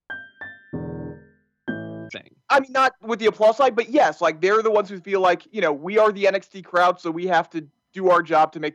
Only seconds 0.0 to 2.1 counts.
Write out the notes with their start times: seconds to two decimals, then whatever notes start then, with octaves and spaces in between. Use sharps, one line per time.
0.10 G6
0.41 A6
0.73 E1 E2 D3
1.68 A1 A2 E3 G6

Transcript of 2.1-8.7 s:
thing. I mean, not with the applause sign, but yes, like they're the ones who feel like you know we are the NXT crowd, so we have to do our job to make